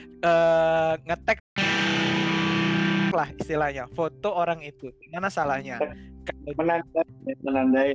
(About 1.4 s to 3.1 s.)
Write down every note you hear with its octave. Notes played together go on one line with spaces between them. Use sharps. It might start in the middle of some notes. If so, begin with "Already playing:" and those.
E3 G3